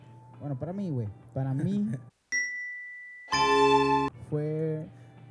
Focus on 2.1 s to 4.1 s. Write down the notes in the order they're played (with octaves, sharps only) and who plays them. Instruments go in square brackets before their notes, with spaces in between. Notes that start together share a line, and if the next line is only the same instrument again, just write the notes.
[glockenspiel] B6
[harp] C#2 [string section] A5 [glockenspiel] C6 A6 D7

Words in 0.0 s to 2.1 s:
bueno, para mí, güey, para mí